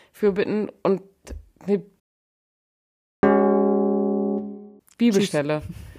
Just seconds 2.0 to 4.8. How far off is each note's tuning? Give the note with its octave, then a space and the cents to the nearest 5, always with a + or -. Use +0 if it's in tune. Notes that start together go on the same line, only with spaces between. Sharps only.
G#3 -15 C#4 +0 F#4 +30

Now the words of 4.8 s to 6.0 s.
Bibelstelle. Tschüss.